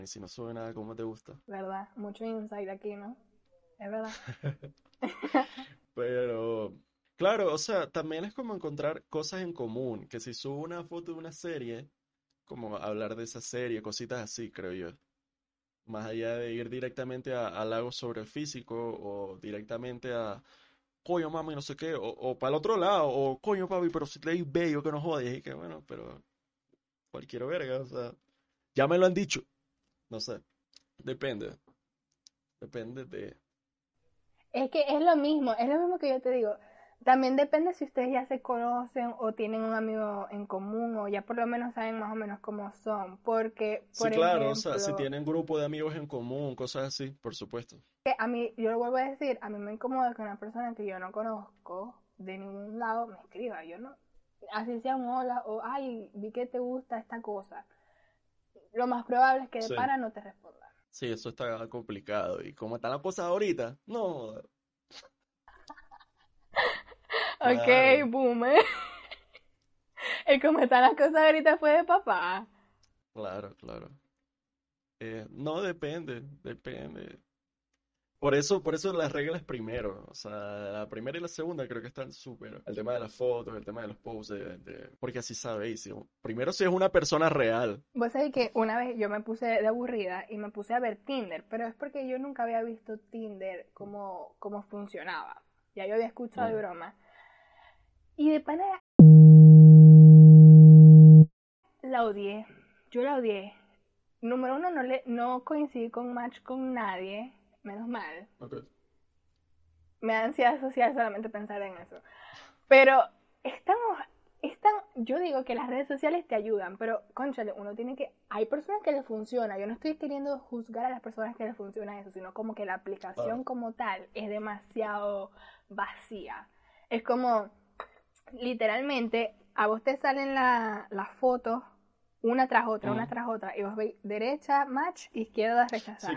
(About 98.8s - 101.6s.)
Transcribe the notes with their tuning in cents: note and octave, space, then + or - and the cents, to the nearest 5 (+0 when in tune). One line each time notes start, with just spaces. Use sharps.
D#3 +10